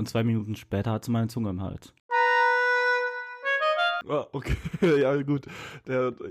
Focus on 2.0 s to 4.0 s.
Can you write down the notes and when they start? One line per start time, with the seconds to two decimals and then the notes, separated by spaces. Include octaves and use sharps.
2.12 B4 A#5
3.44 C#5
3.61 D#5
3.78 F5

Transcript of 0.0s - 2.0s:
Und zwei Minuten später hat sie meine Zunge im Hals.